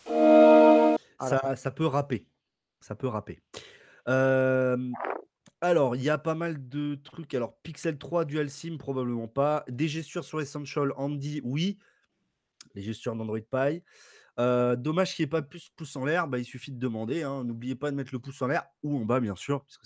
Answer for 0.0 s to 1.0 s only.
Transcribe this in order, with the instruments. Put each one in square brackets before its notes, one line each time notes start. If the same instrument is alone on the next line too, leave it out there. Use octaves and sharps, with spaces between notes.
[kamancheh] A#3 D#4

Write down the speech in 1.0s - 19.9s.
Ça peut râper. Ça peut râper. Euh, Alors, il y a pas mal de trucs. Alors, Pixel 3, Dual SIM, probablement pas. Des gestures sur Essential, Andy, oui. Les gestures d'Android Pie. Euh, dommage qu'il n'y ait pas plus pouce en l'air. Bah, il suffit de demander. hein. N'oubliez pas de mettre le pouce en l'air ou en bas, bien sûr, parce que